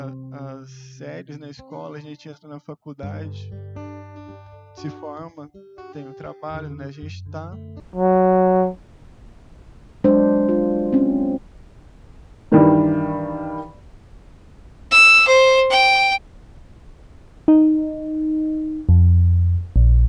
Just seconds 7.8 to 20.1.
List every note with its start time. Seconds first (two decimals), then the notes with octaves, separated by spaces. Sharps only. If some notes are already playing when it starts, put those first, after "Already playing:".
7.95 F#3
10.04 F#3 G#3 D4 C5
10.49 F4
10.93 C4 C#4
12.52 G2 D#3 E3 G3
14.92 E6
15.27 C5
15.71 G5
17.48 D#4
18.89 F2
19.76 A#1